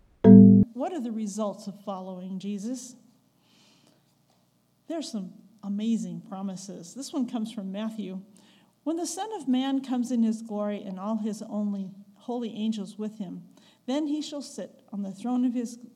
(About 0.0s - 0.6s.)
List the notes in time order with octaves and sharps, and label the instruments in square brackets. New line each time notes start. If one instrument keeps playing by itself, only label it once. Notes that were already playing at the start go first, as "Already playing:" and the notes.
[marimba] A2 G3 B3 A4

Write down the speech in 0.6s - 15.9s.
What are the results of following Jesus? There's some amazing promises. This one comes from Matthew. When the Son of Man comes in his glory and all his only holy angels with him, then he shall sit on the throne of his